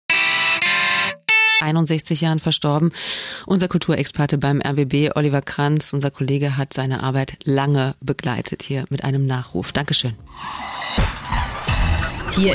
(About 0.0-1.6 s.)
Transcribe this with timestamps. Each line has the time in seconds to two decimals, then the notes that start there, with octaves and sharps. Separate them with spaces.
0.10 E4 G4
0.62 G3 F4
1.29 A4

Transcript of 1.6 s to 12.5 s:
61 Jahren verstorben. Unser Kulturexperte beim RBB, Oliver Kranz, unser Kollege, hat seine Arbeit lange begleitet hier mit einem Nachruf. Dankeschön. Hier